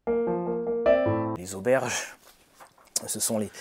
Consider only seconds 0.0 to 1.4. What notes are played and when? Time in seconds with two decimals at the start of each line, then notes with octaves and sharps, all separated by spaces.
0.07 A#3
0.27 F3
0.47 A#3
0.67 A#3
0.86 C4 D5 E5
1.06 A2